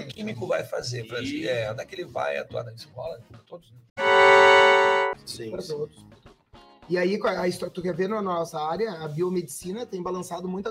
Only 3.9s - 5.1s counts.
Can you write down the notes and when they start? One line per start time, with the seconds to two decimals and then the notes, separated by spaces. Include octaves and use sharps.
4.02 G4 A4 C#5 F#5 A#5 B5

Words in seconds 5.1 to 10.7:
Sim. Para todos. E aí, a história, tu quer ver na nossa área, a biomedicina tem balançado muita